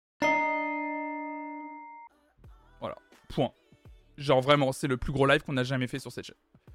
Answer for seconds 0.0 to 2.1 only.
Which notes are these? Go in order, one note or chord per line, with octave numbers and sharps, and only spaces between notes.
D4 D#5 A#5 C7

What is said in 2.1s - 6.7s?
Voilà, point. Genre vraiment, c'est le plus gros live qu'on a jamais fait sur cette chaîne.